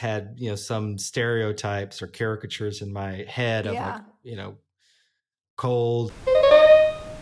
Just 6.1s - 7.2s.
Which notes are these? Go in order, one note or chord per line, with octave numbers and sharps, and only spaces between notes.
C5
D#5
C#5
D#5